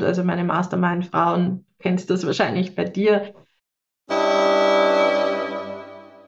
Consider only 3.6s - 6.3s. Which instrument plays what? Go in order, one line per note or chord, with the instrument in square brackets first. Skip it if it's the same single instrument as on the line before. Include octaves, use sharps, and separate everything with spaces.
[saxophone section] G2 C#4 E4 D5 D#5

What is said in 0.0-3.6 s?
also meine Mastermind-Frauen, kennst das wahrscheinlich bei dir,